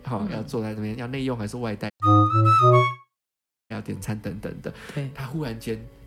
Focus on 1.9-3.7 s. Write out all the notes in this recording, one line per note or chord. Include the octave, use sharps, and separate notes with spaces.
G#2 D#6
A2 E6
E6
B2 D#6
C#6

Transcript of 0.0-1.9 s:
哈、哦，要坐在那边，要内用还是外带？